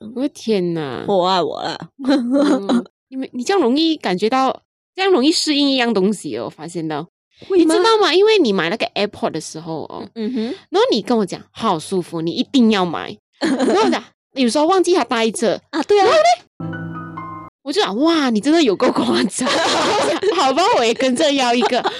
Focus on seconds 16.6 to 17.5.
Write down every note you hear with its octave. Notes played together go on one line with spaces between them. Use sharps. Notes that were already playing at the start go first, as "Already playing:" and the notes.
Already playing: G#2 E3 C4 E6
F#6
D#6
C6